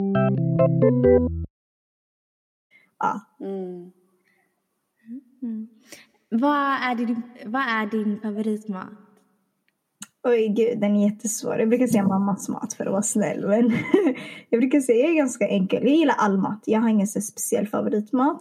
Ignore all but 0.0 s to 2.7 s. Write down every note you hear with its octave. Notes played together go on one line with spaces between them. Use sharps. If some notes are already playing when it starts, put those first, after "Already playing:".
Already playing: G3
C3 E5 G5
E3
C3 C5 E5
B3 A4 C5
E2 G4 B4